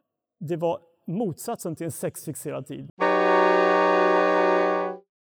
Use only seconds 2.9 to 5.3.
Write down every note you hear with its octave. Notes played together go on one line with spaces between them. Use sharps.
F#3 D#4 F#4 G4 B4 C#5